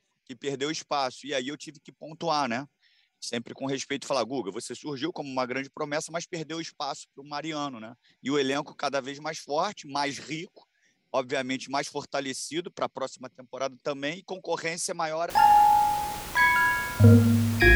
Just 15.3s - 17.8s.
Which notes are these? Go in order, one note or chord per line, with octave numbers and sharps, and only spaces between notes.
G#5 A5 F6
B5 G#6 C#7
F6
G#2 A#3
A1 F4 G#6 A#6 D7 D#7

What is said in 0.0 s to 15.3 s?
que perdeu espaço. E aí eu tive que pontuar, né? sempre com respeito, falar, Guga, você surgiu como uma grande promessa, mas perdeu espaço para o Mariano, né? E o elenco cada vez mais forte, mais rico, obviamente mais fortalecido para a próxima temporada também e concorrência maior